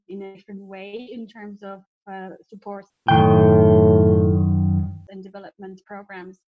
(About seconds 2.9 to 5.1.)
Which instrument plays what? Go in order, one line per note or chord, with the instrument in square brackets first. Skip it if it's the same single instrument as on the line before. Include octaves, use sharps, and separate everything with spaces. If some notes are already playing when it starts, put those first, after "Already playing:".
[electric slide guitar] F#2 D#3 G5 [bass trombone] A2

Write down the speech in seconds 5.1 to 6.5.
and development programs